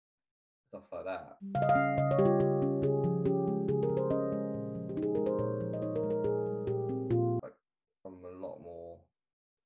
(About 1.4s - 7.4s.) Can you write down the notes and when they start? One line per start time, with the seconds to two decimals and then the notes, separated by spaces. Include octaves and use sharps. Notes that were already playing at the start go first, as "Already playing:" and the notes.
Already playing: G3
1.55 C#3 F5
1.62 D#5
1.69 F5
1.75 C#4
1.97 C#3 D#5
2.11 C#5
2.19 G3 G4
2.25 F4
2.40 C#3 G4
2.62 C#4
2.82 C#3 G#4
3.04 F3
3.25 C#4 G4
3.48 G#3
3.68 C#3 G#4
3.83 A#4
3.89 F3
3.97 C5
4.10 C#4 D#5
4.32 G#3
4.54 A#2
4.75 F3
4.89 G4
4.97 D#4
5.02 G#4
5.15 G#3 A#4
5.26 C5
5.39 A#2 C#5
5.61 F3
5.73 D#5
5.82 D#4 C#5
5.96 A#4
6.03 G#3
6.10 A#4
6.24 A#2 G#4
6.46 G3
6.67 A#2 G4
6.89 C4
7.10 A#2 F4